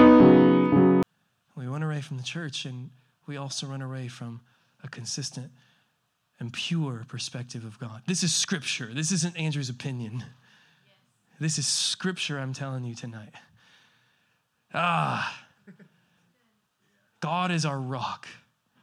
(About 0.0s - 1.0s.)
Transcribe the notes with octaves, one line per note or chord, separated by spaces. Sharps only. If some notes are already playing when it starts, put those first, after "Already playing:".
Already playing: B3 D#4
C#3 F#3
C#3 F#3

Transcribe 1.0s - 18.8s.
We run away from the church and we also run away from a consistent and pure perspective of God. This is scripture. This isn't Andrew's opinion. Yes. This is scripture I'm telling you tonight. Ah, God is our rock.